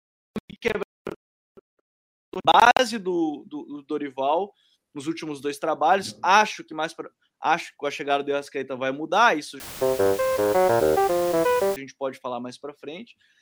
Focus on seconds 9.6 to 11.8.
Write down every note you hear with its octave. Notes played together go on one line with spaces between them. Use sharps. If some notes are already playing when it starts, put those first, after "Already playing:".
C3
G2
C5
G#2
F#3
A#2
D#2
G4
F3
E3
B4
G3